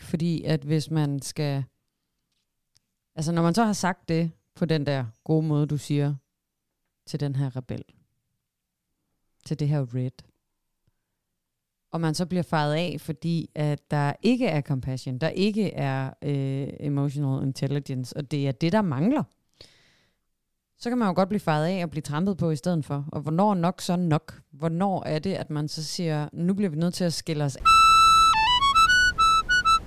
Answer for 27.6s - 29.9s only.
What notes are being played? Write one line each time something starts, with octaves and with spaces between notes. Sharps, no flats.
E6
A5
B5
C#6
E6
F#6
E6
F#6
E6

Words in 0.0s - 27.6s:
Fordi at hvis man skal... Altså når man så har sagt det på den der gode måde, du siger, til den her rebel, til det her red, og man så bliver faret af, fordi at der ikke er compassion, der ikke er øh, emotional intelligence, og det er det, der mangler, så kan man jo godt blive faret af og blive trampet på i stedet for. Og hvornår nok så nok? Hvornår er det, at man så siger, nu bliver vi nødt til at skille os